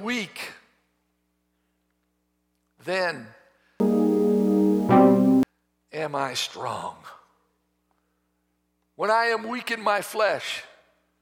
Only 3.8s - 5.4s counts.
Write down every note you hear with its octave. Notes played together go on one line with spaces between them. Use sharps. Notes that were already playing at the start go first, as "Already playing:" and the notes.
Already playing: G3 A#3 D#4 G#4
B2 G3 C4